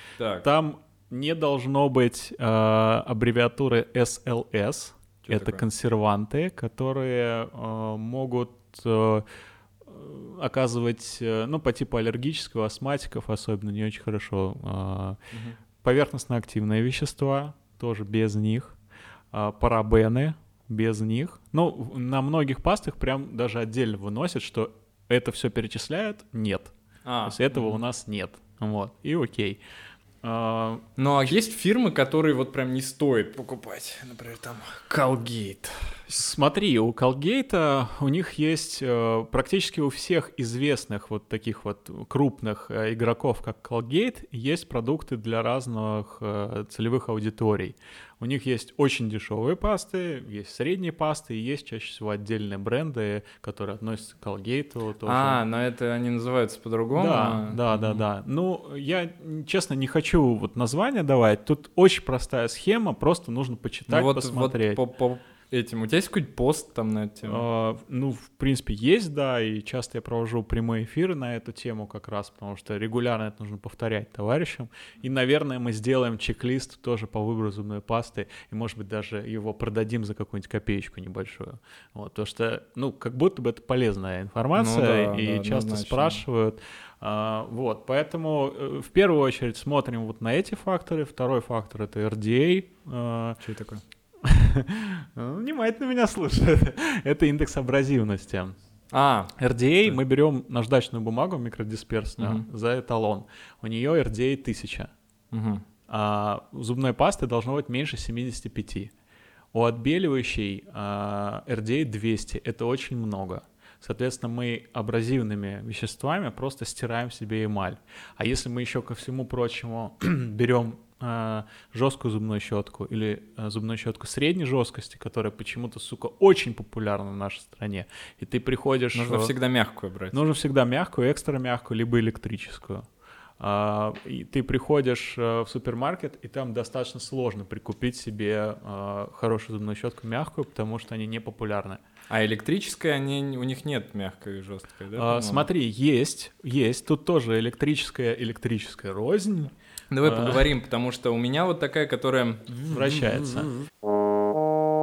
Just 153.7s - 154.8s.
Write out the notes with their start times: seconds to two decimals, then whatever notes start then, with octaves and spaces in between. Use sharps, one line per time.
153.85 G#2
154.34 D#3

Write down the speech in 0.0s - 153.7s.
Так, Там не должно быть э, аббревиатуры SLS. Чё Это такое? консерванты, которые э, могут э, э, оказывать, э, ну, по типу аллергического, астматиков особенно не очень хорошо. э, Мгм. Поверхностно-активные вещества, тоже без них. А, Парабены, без них. Ну, на многих пастах прям даже отдельно выносят, что это все перечисляют, нет. А, То есть этого мгм. у нас нет. Вот, и окей. А, Ну, а есть фирмы, которые вот прям не стоит покупать. Например, там Colgate. Смотри, у Колгейта у них есть э, практически у всех известных вот таких вот крупных э, игроков, как Colgate, есть продукты для разных э, целевых аудиторий. У них есть очень дешевые пасты, есть средние пасты, и есть чаще всего отдельные бренды, которые относятся к Colgate. Тоже. А, но это они называются по-другому? Да, да, да, Мгм. да. Ну, я, честно, не хочу вот название давать. Тут очень простая схема, просто нужно Ну почитать, вот, посмотреть. вот по, по этим. У тебя есть какой-нибудь пост там на эту тему? А, ну, в принципе, есть, да, и часто я провожу прямые эфиры на эту тему как раз, потому что регулярно это нужно повторять товарищам. И, наверное, мы сделаем чек-лист тоже по выбору зубной пасты, и, может быть, даже его продадим за какую-нибудь копеечку небольшую. Вот, потому что, ну, как будто бы это полезная информация, Ну да, и да, часто однозначно. спрашивают. А, вот, поэтому э, в первую очередь смотрим вот на эти факторы. Второй фактор— это RDA. а, Что это такое? Ну, Внимательно меня слушает. Это индекс абразивности. А, RDA мы берем наждачную бумагу микродисперсную за эталон. У нее RDA 1000. мгм. А зубной пасты должно быть меньше 75. У отбеливающей а, RDA 200. Это очень много. Соответственно, мы абразивными веществами просто стираем себе эмаль. А если мы еще ко всему прочему берем а, жесткую зубную щетку или а, зубную щетку средней жесткости, которая почему-то, сука, очень популярна в нашей стране, и ты приходишь... нужно э, всегда мягкую брать. Нужно всегда мягкую, экстра мягкую, либо электрическую. А, и ты приходишь э, в супермаркет, и там достаточно сложно прикупить себе э, хорошую зубную щетку мягкую, потому что они не популярны. А электрическая, они, у них нет мягкой и жесткой, да? А, смотри, есть, есть. Тут тоже электрическая, электрическая рознь Давай а. поговорим, потому что у меня вот такая, которая... вращается.